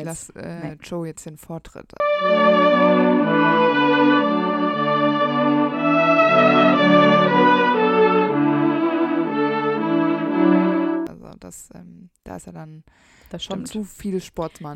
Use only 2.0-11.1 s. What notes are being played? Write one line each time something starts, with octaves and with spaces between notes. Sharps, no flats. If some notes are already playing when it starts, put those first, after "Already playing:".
Already playing: D5
F#3 A3 D4
F#3 B3 D4
E3 A3 D4 B4
D3 B3 D4
F#3 A3 D4 D5
D3 A3 D4
D3 B3 D4
E3 D4 E5
D3 F#3 B3 D4
D3 F#3 A3 D4 D5
F#3 B3 D4 B4
F#3 D4 A4
D3 A3 D4 E4
E3 B3 D4
D3 A3 D4 A4
E3 A3 D4 E4
F#3 D4 E4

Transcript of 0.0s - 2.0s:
ich lasse äh, Nee. Joe jetzt den Vortritt.